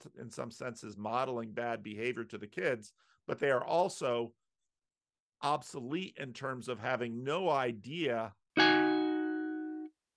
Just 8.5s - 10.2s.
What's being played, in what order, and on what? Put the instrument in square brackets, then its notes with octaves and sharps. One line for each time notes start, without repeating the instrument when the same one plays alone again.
[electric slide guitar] D#4 F#4 G#5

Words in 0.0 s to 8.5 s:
in some senses modeling bad behavior to the kids but they are also obsolete in terms of having no idea.